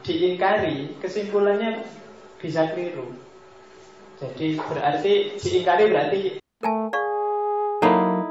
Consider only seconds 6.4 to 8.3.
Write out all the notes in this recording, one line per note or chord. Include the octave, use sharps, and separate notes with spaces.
A3 A#4 G#5 A5
G#4 D5 F5 C#6
F#3 A#3 D#4 E4 A4 F#5 A5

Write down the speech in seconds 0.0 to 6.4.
Diingkari, kesimpulannya bisa keliru. Jadi berarti diingkari berarti